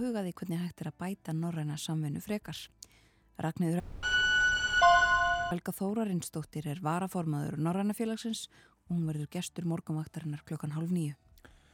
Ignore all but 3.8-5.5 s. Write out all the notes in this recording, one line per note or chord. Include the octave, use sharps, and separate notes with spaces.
F#6
F5 C6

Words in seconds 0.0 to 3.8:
hugaði hvernig hægt er að bæta Norræna samvinnu frekar. Ragnæður